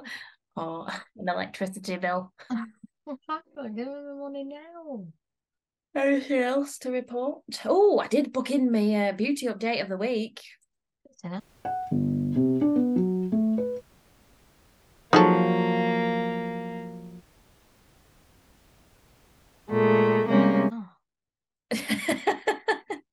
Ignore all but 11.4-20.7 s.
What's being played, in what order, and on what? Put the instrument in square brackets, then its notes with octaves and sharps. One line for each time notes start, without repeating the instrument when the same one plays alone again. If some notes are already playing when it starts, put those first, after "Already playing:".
[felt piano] F#5
G1
C3
D4
B3
F#3
A3
B4
[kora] F3 F#3 [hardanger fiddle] A#3 [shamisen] D#4 G#4 A4
[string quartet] A#2 G#3 A3
C3 G3 G#3 A#3 C#4